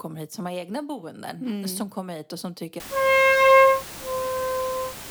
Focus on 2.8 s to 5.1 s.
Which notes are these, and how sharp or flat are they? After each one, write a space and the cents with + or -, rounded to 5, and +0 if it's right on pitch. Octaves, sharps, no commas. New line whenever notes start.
C5 +35
C5 -20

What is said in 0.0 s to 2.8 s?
kommer hit som har egna boenden som kommer hit och som tycker